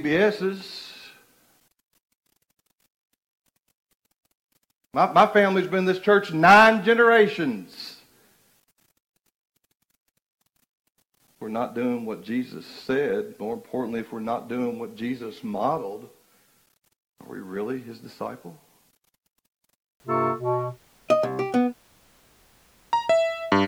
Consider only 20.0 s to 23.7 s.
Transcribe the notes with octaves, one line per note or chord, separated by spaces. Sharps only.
G2 C3 A#3 F4 A4 C#6
B2
D#5
C2
G4
B3
A#5
E5
G2